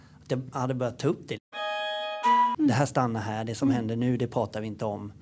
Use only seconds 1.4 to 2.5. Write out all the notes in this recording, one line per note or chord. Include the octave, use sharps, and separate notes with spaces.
D#5 G#5
A#3 B5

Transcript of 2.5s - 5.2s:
Det här stannar här, det som händer nu det pratar vi inte om.